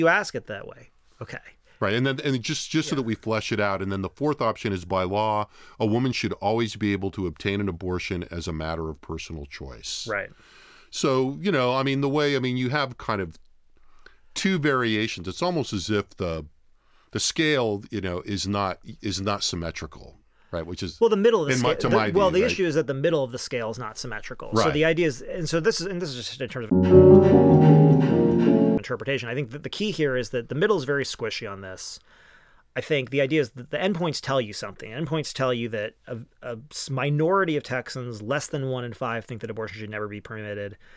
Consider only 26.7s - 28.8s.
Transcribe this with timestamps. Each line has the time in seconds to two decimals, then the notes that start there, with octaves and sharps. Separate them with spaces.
26.71 F#2
26.91 D3 F#3
27.11 G3
27.30 A#3 C#4 F#4
27.49 D#3
27.69 G#3 C#4
27.88 C3
28.08 F3 A#3 D#4
28.27 F3
28.46 A3 C#4